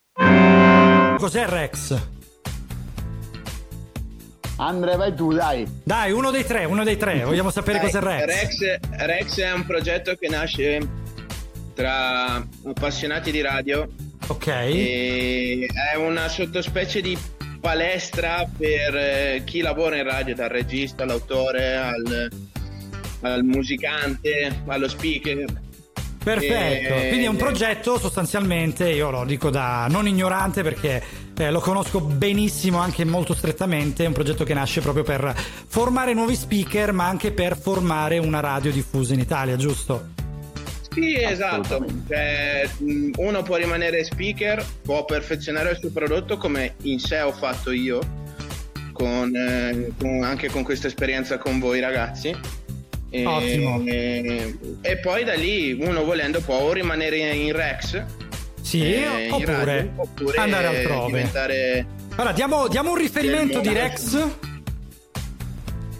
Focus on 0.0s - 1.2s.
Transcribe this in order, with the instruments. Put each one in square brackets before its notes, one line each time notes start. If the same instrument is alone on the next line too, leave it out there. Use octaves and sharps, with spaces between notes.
[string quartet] G2 C3 [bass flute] F#3 [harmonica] C5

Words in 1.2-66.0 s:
cos'è Rex. Andre, vai tu, dai. Dai, uno dei tre, uno dei tre, vogliamo sapere Dai, cos'è Rex. Rex. Rex è un progetto che nasce tra appassionati di radio. Ok. E è una sottospecie di palestra per eh, chi lavora in radio, dal regista all'autore al, al musicante, allo speaker. Perfetto, E- quindi è un progetto sostanzialmente, io lo dico da non ignorante perché eh, lo conosco benissimo anche molto strettamente, è un progetto che nasce proprio per formare nuovi speaker ma anche per formare una radio diffusa in Italia, giusto? Sì, esatto. Cioè, uno può rimanere speaker, può perfezionare il suo prodotto come in sé ho fatto io, con, eh, con- anche con questa esperienza con voi ragazzi. E, Ottimo. E, e poi da lì uno volendo può o rimanere in Rex Sì, eh, oppure radio, oppure andare altrove. diventare Allora, diamo, diamo un riferimento di Rex.